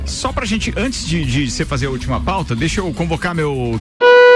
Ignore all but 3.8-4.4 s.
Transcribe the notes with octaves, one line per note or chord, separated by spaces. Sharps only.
B4